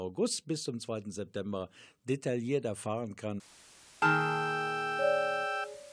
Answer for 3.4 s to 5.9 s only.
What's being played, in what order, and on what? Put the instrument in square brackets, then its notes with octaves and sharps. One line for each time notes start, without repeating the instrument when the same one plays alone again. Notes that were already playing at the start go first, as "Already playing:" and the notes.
[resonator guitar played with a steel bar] A#2 D#3 A5 [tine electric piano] G#4 [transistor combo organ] G5 E6 [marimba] F6
[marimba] C#5 D5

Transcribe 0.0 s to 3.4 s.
August bis bis zum 2. September detailliert erfahren kann.